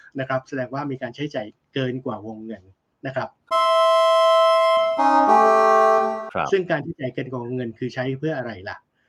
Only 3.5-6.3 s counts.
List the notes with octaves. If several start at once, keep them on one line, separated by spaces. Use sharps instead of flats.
E5 C6
C#4 D#4
A3 G4